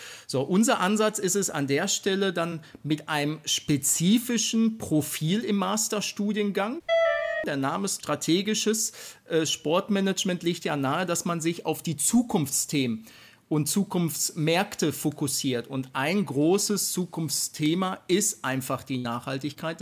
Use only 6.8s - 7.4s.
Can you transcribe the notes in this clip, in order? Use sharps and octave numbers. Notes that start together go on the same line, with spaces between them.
E5
D5
D#5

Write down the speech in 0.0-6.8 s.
So, unser Ansatz ist es an der Stelle dann mit einem spezifischen Profil im Masterstudiengang.